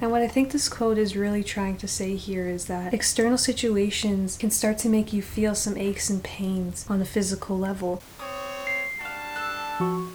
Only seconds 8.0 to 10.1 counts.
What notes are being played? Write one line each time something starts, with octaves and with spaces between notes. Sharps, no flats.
C4 C#5 D#6
C7
G3 D4 F#4 F5 A5
A4 E6 F#6
F3 F#4 C#6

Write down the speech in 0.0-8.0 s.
And what I think this quote is really trying to say here is that external situations can start to make you feel some aches and pains on a physical level,